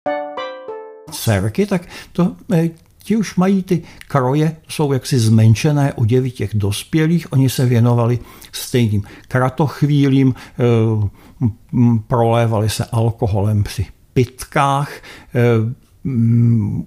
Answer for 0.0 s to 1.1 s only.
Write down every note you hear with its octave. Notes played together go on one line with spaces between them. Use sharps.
D4 D5 F#5
C5 B5 D6
A4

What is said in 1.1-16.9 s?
dcerky, tak to eh, ti už mají ty kroje, jsou jaksi zmenšené oděvy těch dospělých, oni se věnovali stejným kratochvílím, eh, prolévali se alkoholem při pitkách, Mm,